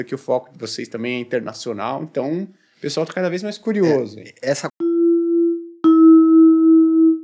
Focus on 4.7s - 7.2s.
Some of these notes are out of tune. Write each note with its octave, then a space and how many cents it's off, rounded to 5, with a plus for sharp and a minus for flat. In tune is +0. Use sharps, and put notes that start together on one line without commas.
E4 +45
E4 -35